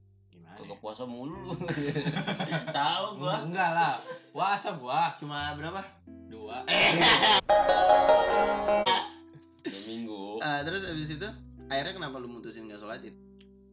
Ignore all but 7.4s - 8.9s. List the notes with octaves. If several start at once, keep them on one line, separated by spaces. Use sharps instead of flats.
F#3 C#4 D#5 G#5
C#5 F#5
F#3 C#4 D#5 G#5
A#4 D#5
D#3 G#3 C#4
G#3